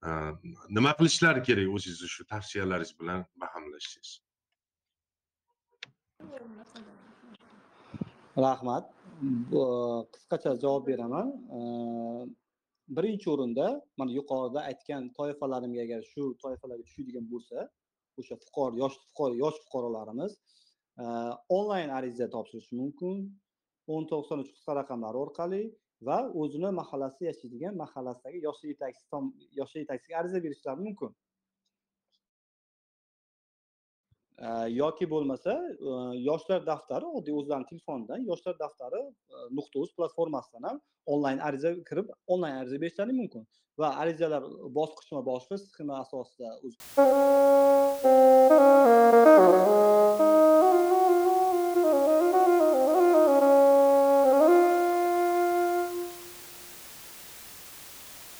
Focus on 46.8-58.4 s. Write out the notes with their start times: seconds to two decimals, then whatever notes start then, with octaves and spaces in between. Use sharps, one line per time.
46.98 C#4
47.05 C4
47.12 C#4
48.04 C4
48.50 D#4
48.59 C#4
48.85 A#3
49.13 A#3
49.26 D#4
49.39 F#3
49.47 F3
49.52 F#3
49.66 G#3
50.20 D#4
50.62 F#4
50.73 F4
50.91 F#4
51.09 F4
51.26 F#4
51.53 F4
51.76 F4
51.84 D#4
51.93 C#4
52.07 D#4
52.21 F4
52.33 F#4
52.47 F4
52.60 D#4
52.74 C4
52.87 D#4
52.95 F#4
53.01 F4
53.14 D#4
53.28 C#4
53.41 C#4
54.25 C4
54.33 C#4
54.41 D#4
54.48 F4